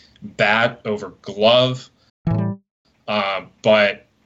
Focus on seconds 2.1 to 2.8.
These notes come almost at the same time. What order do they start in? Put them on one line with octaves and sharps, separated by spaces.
E3 A2 G#3 G3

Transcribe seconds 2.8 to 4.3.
uh, but